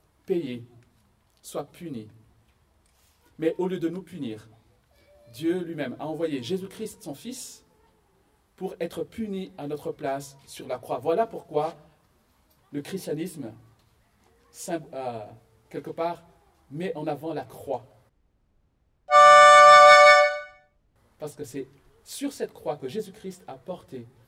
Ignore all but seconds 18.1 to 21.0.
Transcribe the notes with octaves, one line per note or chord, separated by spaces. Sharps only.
D5 F#5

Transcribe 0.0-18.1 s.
payés, soient punis. Mais au lieu de nous punir, Dieu lui-même a envoyé Jésus-Christ, son Fils, pour être puni à notre place sur la croix. Voilà pourquoi le christianisme, euh, quelque part, met en avant la croix.